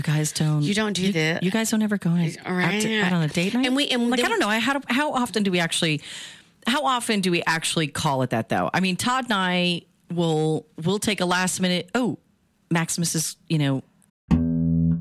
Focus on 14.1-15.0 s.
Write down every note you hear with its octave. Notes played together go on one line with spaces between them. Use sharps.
E2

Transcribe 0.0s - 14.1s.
guys don't. You don't do you, that. You guys don't ever go on a, All out, to, out on a date night. And we- and like I don't know. I how how often do we actually? How often do we actually call it that though? I mean, Todd and I will will take a last minute. Oh, Maximus is you know